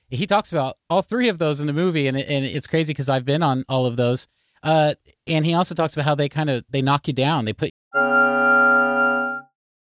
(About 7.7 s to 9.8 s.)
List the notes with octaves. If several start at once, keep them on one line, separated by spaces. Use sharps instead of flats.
C#3 B3 G5 F6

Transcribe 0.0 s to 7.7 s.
He talks about all three of those in the movie, and and it's crazy because I've been on all of those. Uh, and he also talks about how they kind of they knock you down, they put